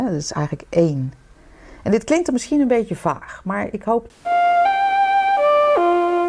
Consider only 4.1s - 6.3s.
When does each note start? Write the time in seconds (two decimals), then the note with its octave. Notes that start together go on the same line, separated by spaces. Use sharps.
4.28 F5
4.65 G5
5.40 D5
5.77 F4